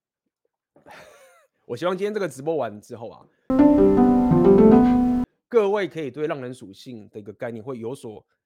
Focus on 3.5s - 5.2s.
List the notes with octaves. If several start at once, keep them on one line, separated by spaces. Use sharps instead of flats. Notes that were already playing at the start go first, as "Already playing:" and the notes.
Already playing: C4
D4
G3
B3
F3
G3
A3
B3